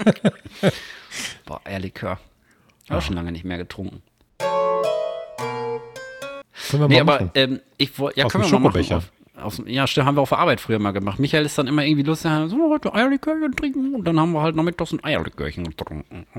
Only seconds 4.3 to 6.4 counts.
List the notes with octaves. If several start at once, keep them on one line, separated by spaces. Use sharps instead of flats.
F3 F#3 A3 C#5
B4 D#5 E5
B2 A#3 A#4
C5
C#4